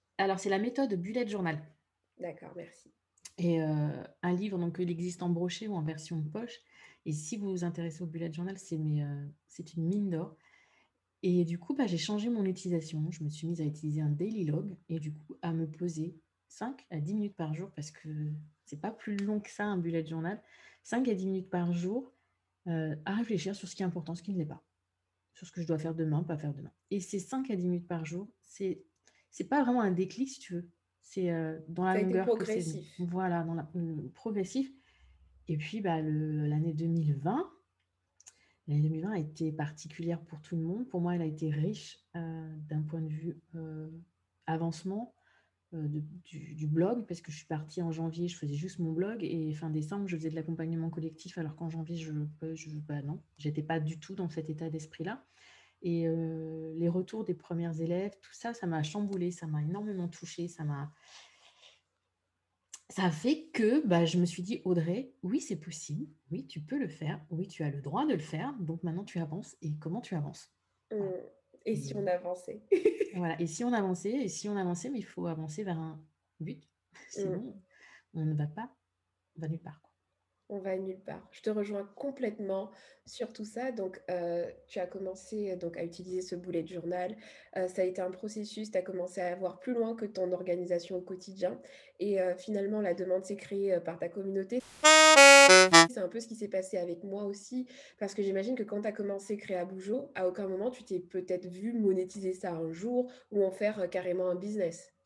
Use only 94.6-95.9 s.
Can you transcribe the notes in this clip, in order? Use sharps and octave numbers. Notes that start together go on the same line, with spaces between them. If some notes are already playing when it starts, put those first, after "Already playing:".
D#4
C#4
F#3
E3